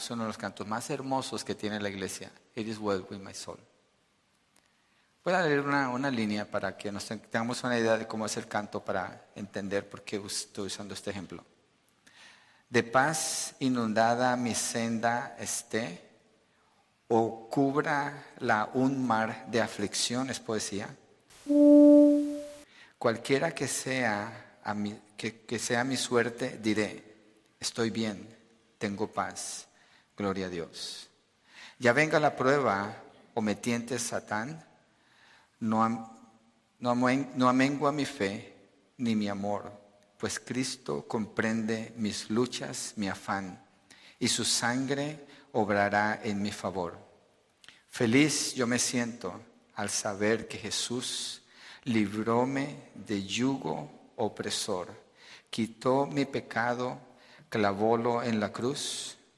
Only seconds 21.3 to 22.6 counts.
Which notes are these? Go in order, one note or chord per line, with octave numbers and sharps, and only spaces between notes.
D4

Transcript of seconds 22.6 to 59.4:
Cualquiera que sea, a mi, que sea mi suerte, diré, estoy bien, tengo paz, gloria a Dios. Ya venga la prueba o me Satán, no, no, no amengua mi fe ni mi amor, pues Cristo comprende mis luchas, mi afán, y su sangre obrará en mi favor. Feliz yo me siento al saber que Jesús libróme de yugo opresor, quitó mi pecado clavólo en la cruz,